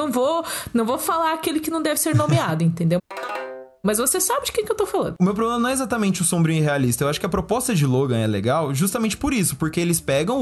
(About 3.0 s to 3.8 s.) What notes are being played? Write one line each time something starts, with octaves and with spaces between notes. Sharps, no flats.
G3
C3
B3
G#3
C3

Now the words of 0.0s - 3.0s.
não, não vou não vou falar aquele que não deve ser nomeado, entendeu?